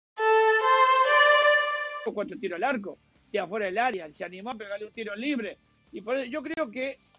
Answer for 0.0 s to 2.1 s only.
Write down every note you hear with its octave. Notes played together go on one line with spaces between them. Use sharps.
A4
C5
D5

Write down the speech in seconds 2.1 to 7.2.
o cuatro tiros al arco, de afuera del área, se animó a pegarle un tiro libre. Y por yo creo que